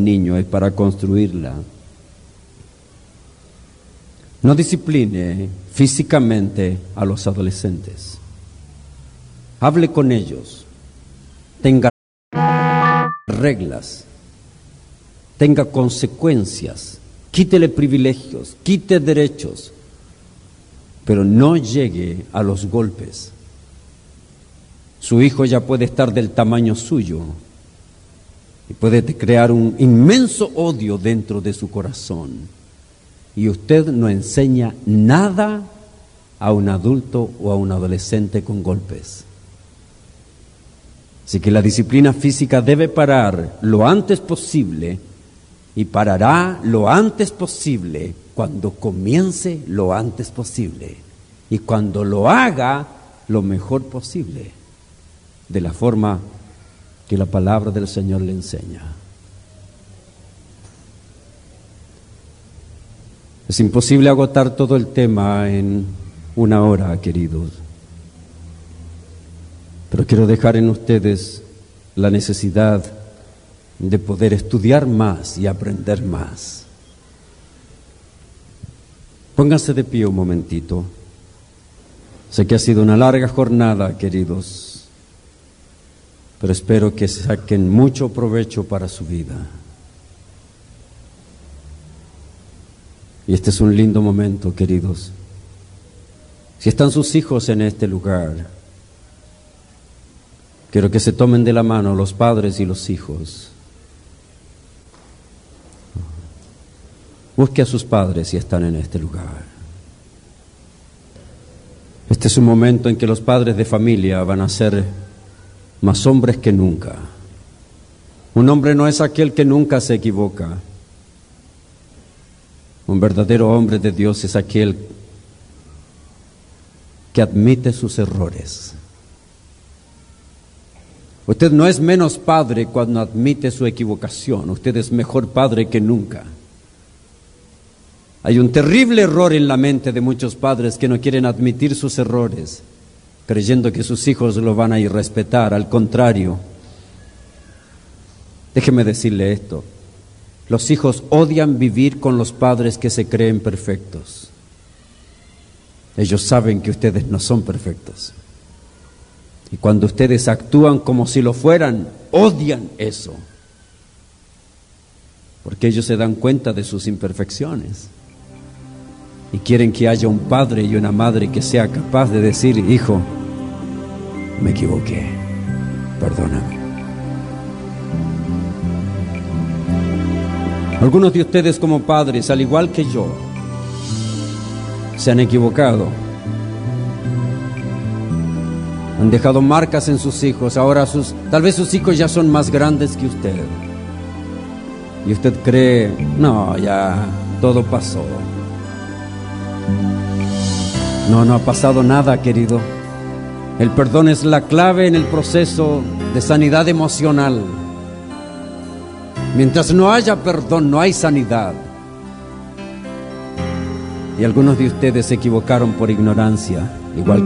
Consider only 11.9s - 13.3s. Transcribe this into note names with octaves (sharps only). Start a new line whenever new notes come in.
D#3 E3 B3 G#5
D6 A6